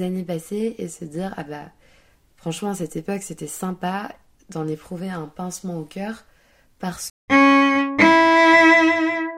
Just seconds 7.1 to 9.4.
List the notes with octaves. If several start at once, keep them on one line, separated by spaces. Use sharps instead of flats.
C#4
E4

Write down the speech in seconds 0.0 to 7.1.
années passées et se dire, ah bah, franchement, à cette époque, c'était sympa d'en éprouver un pincement au cœur parce